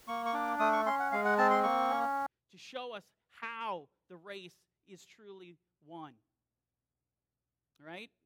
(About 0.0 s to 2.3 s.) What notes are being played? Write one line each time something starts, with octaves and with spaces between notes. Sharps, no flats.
A#3 C#6
C#6
D4 D6
A3 D#6
C#6
C#4 C6
F#5
G#3 F5
F#5
C4 A5
C6
A#3 C#6
C#4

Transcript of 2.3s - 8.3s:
to show us how the race is truly won. Right?